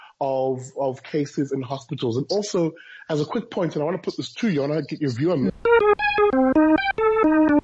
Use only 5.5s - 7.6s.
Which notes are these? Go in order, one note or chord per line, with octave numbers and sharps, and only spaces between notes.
A#4
G#4
G#5
G#4
C4
D#4
G5
A4
D#4
D4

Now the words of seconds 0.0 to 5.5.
of of cases in hospitals. And also, as a quick point, and I want to put this to you, I want to get your view on mm.